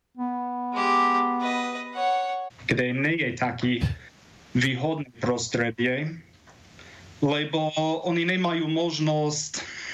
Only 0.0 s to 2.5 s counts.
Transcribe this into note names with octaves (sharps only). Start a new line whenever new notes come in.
B3
G#3 G4
B4 D#5
C#5 F#5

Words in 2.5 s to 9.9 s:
kde nie je taký výhodné prostredie, lebo oni nemajú možnosť